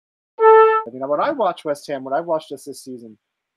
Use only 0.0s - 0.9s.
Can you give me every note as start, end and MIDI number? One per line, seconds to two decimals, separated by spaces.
0.40 0.77 69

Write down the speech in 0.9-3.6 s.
I mean, when I mm-hmm. watch West Ham, when I watched us this season,